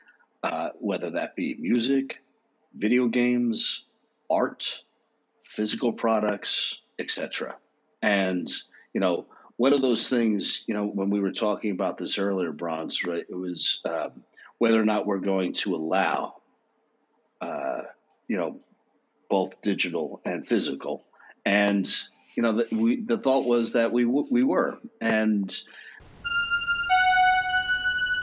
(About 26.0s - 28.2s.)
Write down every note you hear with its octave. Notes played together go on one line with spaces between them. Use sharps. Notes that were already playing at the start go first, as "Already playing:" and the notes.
F6
F#5
F#6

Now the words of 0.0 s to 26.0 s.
uh, whether that be music, video games, art, physical products, etc. And you know, one of those things, you know, when we were talking about this earlier, Brawnz, right? It was um, whether or not we're going to allow, uh, you know, both digital and physical. And you know, the, we, the thought was that we we were, and